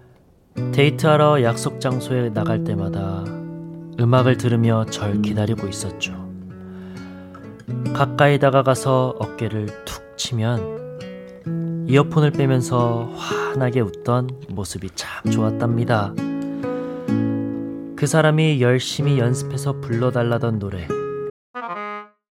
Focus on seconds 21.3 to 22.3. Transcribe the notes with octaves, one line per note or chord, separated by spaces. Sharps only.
B3
A#3
F3
G#3